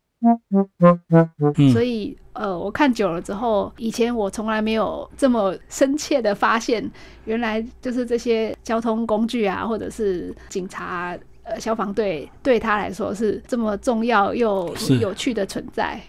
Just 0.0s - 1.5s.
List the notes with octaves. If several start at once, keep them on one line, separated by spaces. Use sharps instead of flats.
A#3
G3
F3
E3
D3